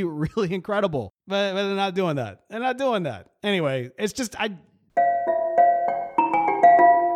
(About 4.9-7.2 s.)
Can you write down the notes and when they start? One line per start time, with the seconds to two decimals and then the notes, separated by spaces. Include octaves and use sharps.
4.97 C#5 F5
5.27 F4 E5
5.58 C#5 F5
5.88 C#5 G5
6.18 E4 A#5
6.34 G#5
6.48 G4 G5
6.63 F5
6.79 F4 F5